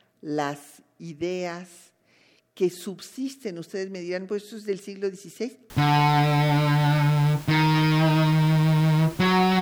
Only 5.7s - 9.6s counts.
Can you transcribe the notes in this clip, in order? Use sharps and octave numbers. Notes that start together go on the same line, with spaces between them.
D3
D#3
F#3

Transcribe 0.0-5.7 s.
las ideas que subsisten. Ustedes me dirán, pues eso es del siglo XVI.